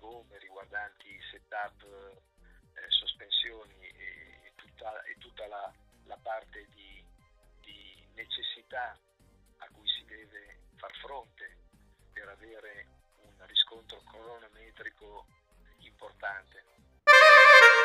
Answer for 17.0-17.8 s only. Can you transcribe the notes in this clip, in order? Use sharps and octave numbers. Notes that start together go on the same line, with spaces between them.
D5
C5
D#5
D5
C5
D5
C5
A#4